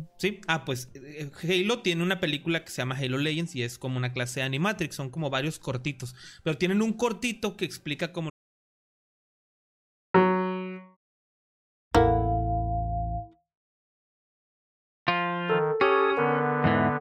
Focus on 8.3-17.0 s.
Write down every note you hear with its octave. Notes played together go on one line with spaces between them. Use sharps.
F#3
A1 E2 A#3 E4 A4 F5 F#5
F3 F4
D#3 A4
C#4 G4 A4 C#5 D#6
D3 B3 A#4
E2 G#2 E3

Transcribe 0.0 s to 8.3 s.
Sí. Ah, pues eh, Halo tiene una película que se llama Halo Legends y es como una clase de Animatrix, son como varios cortitos, pero tienen un cortito que explica como